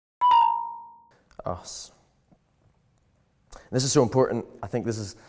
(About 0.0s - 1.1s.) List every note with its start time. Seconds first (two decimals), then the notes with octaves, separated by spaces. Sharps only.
0.21 B5
0.31 A#5
0.41 A5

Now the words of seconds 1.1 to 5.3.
us. This is so important. I think this is